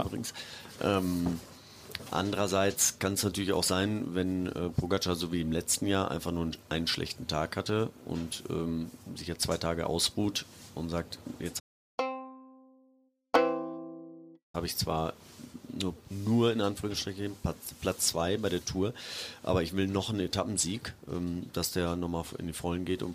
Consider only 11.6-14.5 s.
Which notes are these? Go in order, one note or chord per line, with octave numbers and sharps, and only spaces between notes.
C4
E3 C4